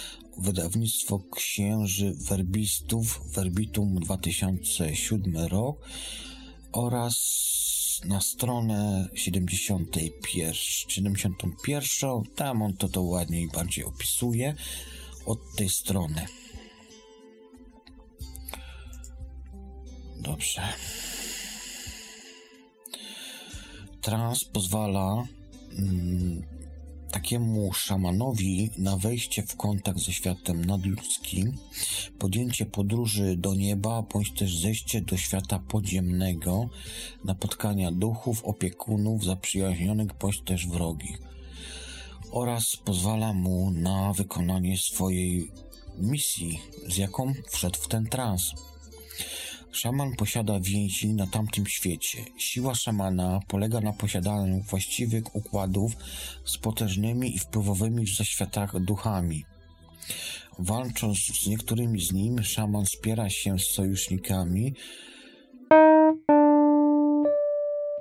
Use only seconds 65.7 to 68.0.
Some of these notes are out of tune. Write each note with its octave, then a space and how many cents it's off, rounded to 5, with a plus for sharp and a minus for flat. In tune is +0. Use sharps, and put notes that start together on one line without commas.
D#4 +15
D4 +5
D5 -5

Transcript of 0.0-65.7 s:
wydawnictwo księży werbistów, Verbitum 2007 rok oraz na stronę 71, 71, tam on to, to ładniej bardziej opisuje od tej strony. Dobrze. Trans pozwala mm, takiemu szamanowi na wejście w kontakt ze światem nadludzkim, podjęcie podróży do nieba, bądź też zejście do świata podziemnego, napotkania duchów, opiekunów, zaprzyjaźnionych, bądź też wrogich. Oraz pozwala mu na wykonanie swojej misji, z jaką wszedł w ten trans. Szaman posiada więzi na tamtym świecie. Siła szamana polega na posiadaniu właściwych układów z potężnymi i wpływowymi w zaświatach duchami. Walcząc z niektórymi z nim, szaman wspiera się z sojusznikami